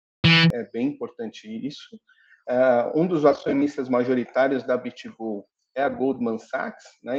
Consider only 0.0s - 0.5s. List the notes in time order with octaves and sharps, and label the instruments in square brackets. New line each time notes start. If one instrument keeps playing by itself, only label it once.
[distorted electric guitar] E3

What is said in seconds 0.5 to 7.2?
É bem importante isso. Uh, um dos acionistas majoritários da BitGo é a Goldman Sachs, né?